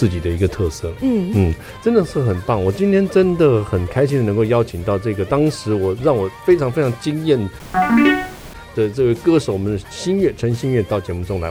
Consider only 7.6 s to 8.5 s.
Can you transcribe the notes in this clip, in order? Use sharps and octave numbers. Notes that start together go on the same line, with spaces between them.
F#3
D4
A#3
D4
F#4